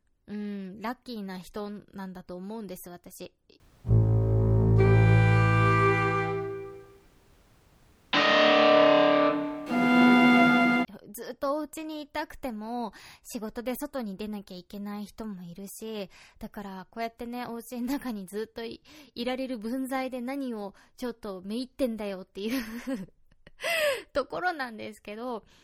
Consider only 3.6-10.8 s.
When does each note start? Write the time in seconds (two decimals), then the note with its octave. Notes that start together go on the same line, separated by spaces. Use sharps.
3.88 A1
4.78 E3 G4
8.15 D3 D#5
9.72 B3 F5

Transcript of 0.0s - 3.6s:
うん、ラッキーな人なんだと思うんです、私。